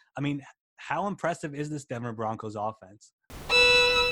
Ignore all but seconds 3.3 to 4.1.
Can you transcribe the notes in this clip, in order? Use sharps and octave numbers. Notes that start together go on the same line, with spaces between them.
B4 E6